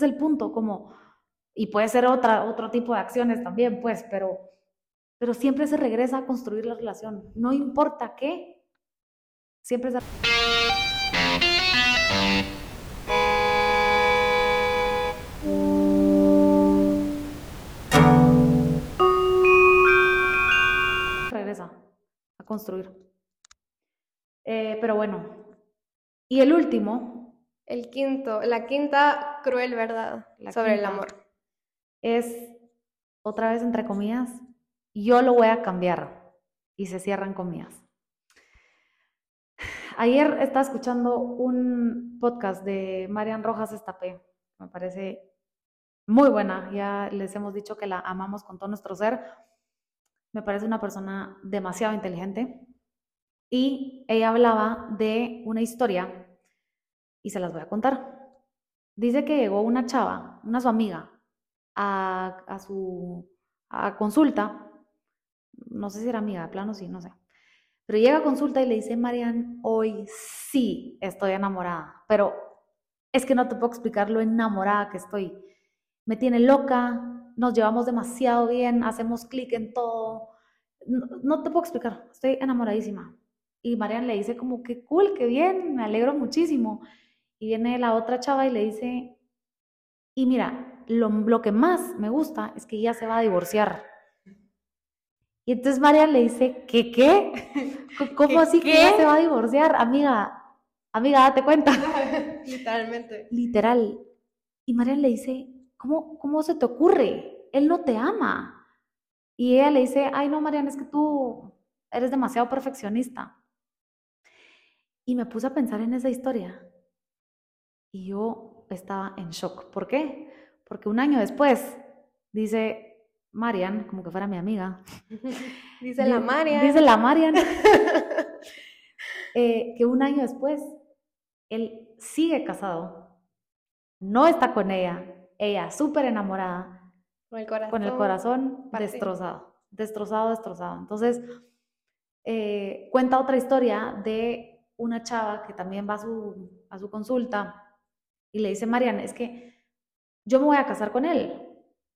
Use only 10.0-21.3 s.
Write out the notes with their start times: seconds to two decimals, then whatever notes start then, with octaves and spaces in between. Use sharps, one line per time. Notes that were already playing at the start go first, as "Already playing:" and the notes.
10.24 A#3
10.69 G5
11.14 F2
11.42 F4
11.59 F#4
11.74 B3
11.97 E5
12.10 G2
13.08 G#3 B4
15.45 G3 D4
17.92 E2 D3 B3 A#5
19.00 F#4 D#6
19.44 C#6 D#7
19.85 F6 G6 D7
20.34 D#7
20.48 F#6 G6 F7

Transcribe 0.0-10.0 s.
es el punto, como, y puede ser otra, otro tipo de acciones también, pues, pero, pero siempre se regresa a construir la relación. No importa qué, siempre se